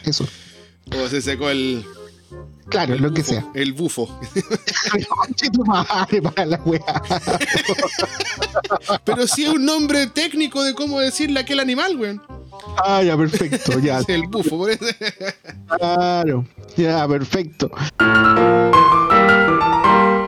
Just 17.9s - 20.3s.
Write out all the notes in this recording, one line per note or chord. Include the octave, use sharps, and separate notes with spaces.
A2 F6
F6
E6
F3 A#3
E3 C6
D6
G3 A#3 E6
F6
E3 D6
A5
A#5
G3 C6
A#3